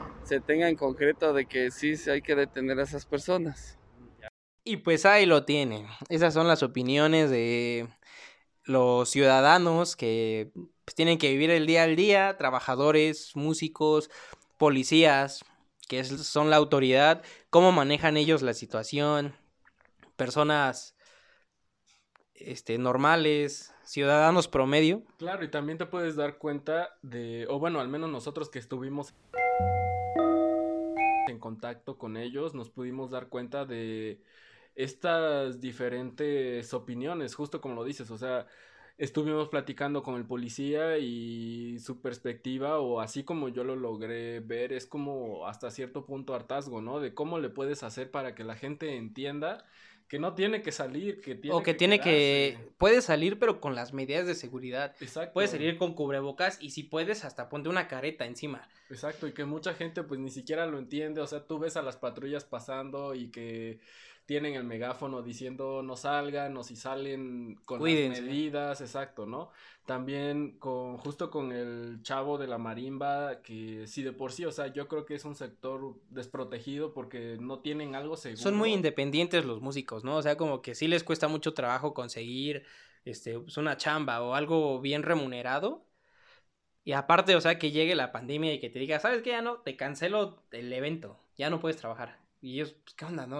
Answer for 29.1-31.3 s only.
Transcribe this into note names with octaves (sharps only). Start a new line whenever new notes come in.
B4 F#5 C7
F#2
E4 D#5
G5 C#7 D#7